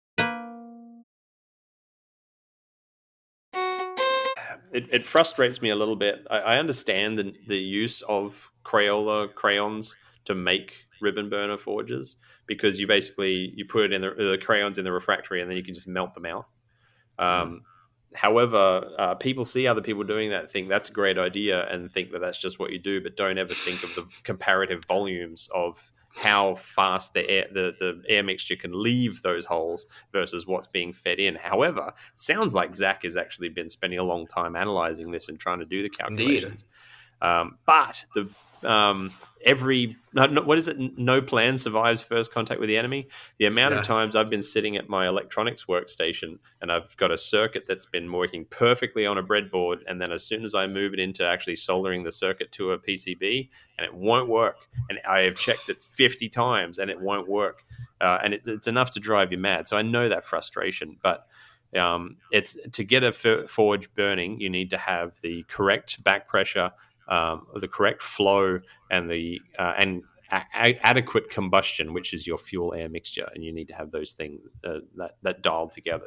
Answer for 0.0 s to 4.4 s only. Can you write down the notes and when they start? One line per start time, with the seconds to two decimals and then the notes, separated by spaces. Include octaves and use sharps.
0.18 A#3 B4
3.54 F#4
3.97 C5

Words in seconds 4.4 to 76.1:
it, it, frustrates me a little bit. I, I understand the, the use of Crayola crayons to make ribbon burner forges because you basically you put it in the, the crayons in the refractory and then you can just melt them out. Um, However, uh, people see other people doing that, think that's a great idea, and think that that's just what you do, but don't ever think of the comparative volumes of how fast the air the, the air mixture can leave those holes versus what's being fed in. However, sounds like Zach has actually been spending a long time analyzing this and trying to do the calculations. Um, but the um, every what is it? No plan survives first contact with the enemy. The amount yeah. of times I've been sitting at my electronics workstation and I've got a circuit that's been working perfectly on a breadboard, and then as soon as I move it into actually soldering the circuit to a PCB, and it won't work, and I have checked it fifty times and it won't work, uh, and it, it's enough to drive you mad. So I know that frustration, but. Um, it's to get a forge burning, you need to have the correct back pressure, um, the correct flow and the uh, and a- adequate combustion, which is your fuel air mixture, and you need to have those things uh, that that dialed together.